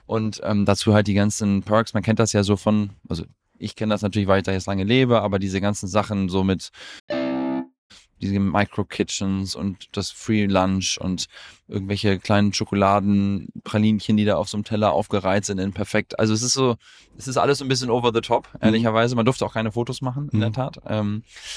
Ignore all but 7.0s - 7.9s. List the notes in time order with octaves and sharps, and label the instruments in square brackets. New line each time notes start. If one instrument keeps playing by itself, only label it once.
[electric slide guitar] C4 E4 D5